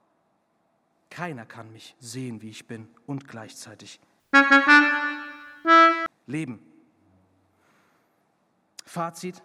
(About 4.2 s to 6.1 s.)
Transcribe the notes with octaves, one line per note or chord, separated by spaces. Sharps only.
C#4
C#4
D4
E4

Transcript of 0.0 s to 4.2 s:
keiner kann mich sehen, wie ich bin und gleichzeitig